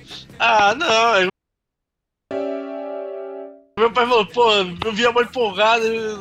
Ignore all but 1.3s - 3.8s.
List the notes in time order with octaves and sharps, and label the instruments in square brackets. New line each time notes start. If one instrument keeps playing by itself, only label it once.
[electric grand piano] C#4 G4 D5 E5